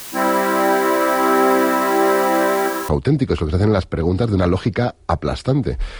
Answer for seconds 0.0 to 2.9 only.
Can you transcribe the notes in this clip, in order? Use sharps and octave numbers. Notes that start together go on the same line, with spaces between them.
G3 C4 E4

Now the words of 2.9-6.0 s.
auténticos, los que se hacen las preguntas de una lógica aplastante.